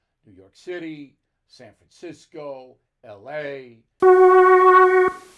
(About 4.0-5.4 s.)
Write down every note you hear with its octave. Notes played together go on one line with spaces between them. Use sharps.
F#4